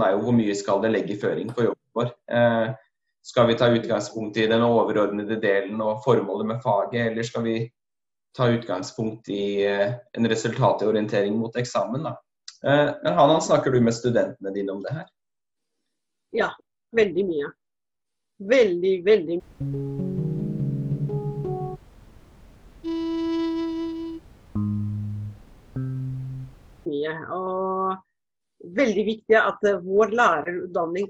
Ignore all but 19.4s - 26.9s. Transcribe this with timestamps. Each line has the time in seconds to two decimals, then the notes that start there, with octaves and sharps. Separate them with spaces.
19.61 C#3
19.74 G#4
19.99 F#3
20.18 D#3
20.39 G#3
20.60 C#3
20.91 D3
21.09 G#4
21.45 F#4
22.84 E4
24.55 G#2
25.76 C3